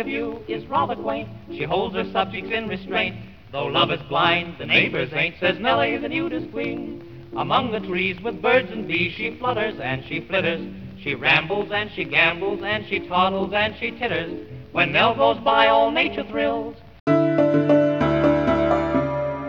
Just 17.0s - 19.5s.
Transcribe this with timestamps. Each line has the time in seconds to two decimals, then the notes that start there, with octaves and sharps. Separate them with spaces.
17.07 D3 E4
17.38 D4
17.54 D3
17.69 D4
18.01 D2 E4
18.24 D4
18.47 D2 E4
18.71 D5
18.94 C#3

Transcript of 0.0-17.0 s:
view is rather quaint. She holds her subjects in restraint. Though love is blind, the neighbors ain't, says Nellie, the nudist queen. Among the trees with birds and bees she flutters and she flitters. She rambles and she gambles and she toddles and she titters. When Nell goes by, all nature thrills.